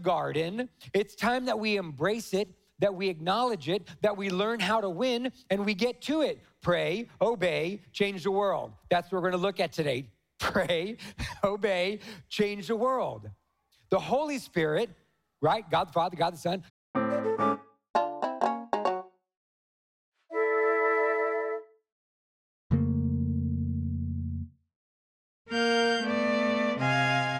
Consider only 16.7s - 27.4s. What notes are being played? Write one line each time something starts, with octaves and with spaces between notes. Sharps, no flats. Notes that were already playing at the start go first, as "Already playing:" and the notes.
A2 C4 D6
D5
A4
G#2 A3 C#4 D6
D3 D4 F4
C4 E4
A#3 C4 C#4
G#3 D#4
F#3 C#5
E4 A4 D5 E5
F2 C#3 A3 A#3
A#3 A#4 F5 G6
A3 B3 D5
C3 D#5 F5 G#5 G#6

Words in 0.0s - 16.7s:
garden. It's time that we embrace it that we acknowledge it, that we learn how to win, and we get to it. Pray, obey, change the world. That's what we're going to look at today. Pray, obey, change the world. The Holy Spirit, right? God the Father, God the Son,